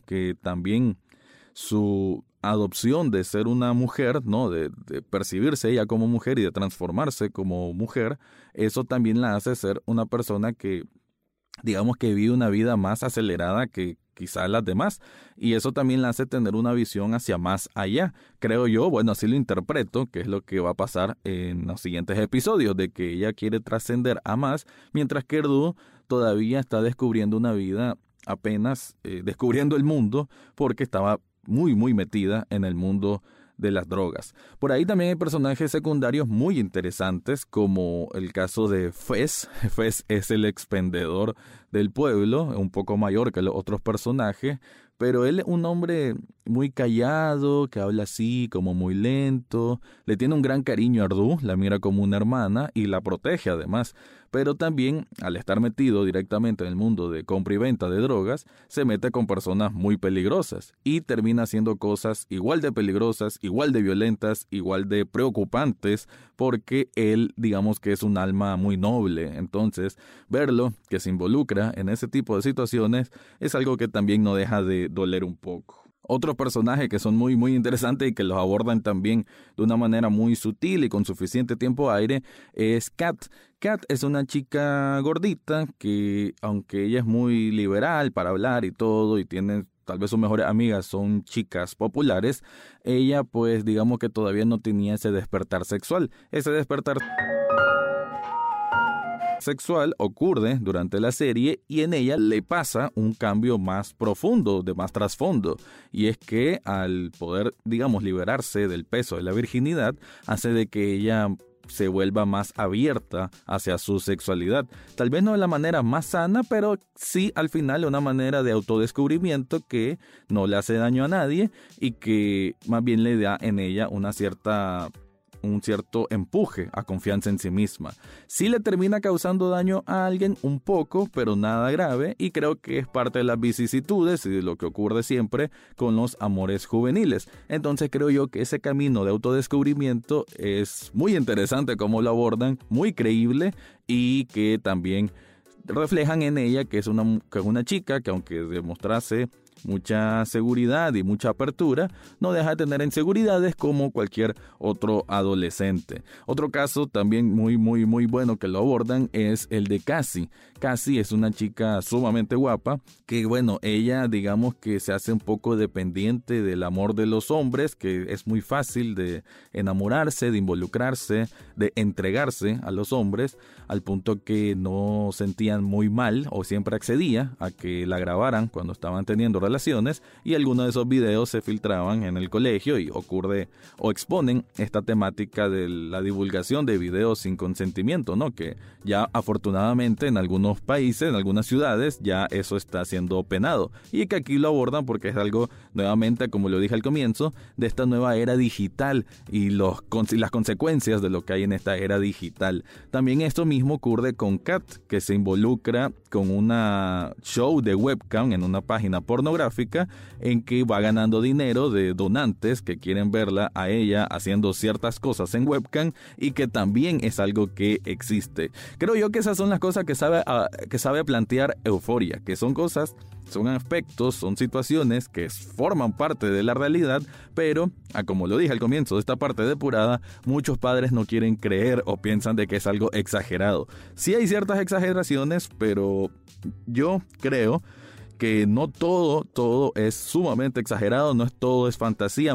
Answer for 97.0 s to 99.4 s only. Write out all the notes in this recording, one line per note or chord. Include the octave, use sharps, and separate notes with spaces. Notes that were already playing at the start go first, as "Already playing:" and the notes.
Already playing: G#6
F#5
A#6
C#5
D#6
F6
D#6
G#5
A#5
G#5
A#5 F6
G#5
F5
F5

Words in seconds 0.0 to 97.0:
que también su adopción de ser una mujer, ¿no? De, percibirse ella como mujer y de transformarse como mujer, eso también la hace ser una persona que, digamos que vive una vida más acelerada que, quizás las demás, y eso también la hace tener una visión hacia más allá. Creo yo, bueno, así lo interpreto, que es lo que va a pasar en los siguientes episodios, de que ella quiere trascender a más, mientras que Erdu todavía está descubriendo una vida apenas eh, descubriendo el mundo, porque estaba muy, muy metida en el mundo de las drogas. Por ahí también hay personajes secundarios muy interesantes, como el caso de Fez. Fez es el expendedor del pueblo, un poco mayor que los otros personajes, pero él es un hombre muy callado, que habla así, como muy lento, le tiene un gran cariño a Ardu, la mira como una hermana y la protege además, pero también, al estar metido directamente en el mundo de compra y venta de drogas, se mete con personas muy peligrosas y termina haciendo cosas igual de peligrosas, igual de violentas, igual de preocupantes, porque él, digamos que es un alma muy noble, entonces verlo, que se involucra en ese tipo de situaciones, es algo que también no deja de doler un poco. Otros personajes que son muy muy interesantes y que los abordan también de una manera muy sutil y con suficiente tiempo aire es Kat. Kat es una chica gordita que aunque ella es muy liberal para hablar y todo y tiene tal vez sus mejores amigas son chicas populares, ella pues digamos que todavía no tenía ese despertar sexual. Ese despertar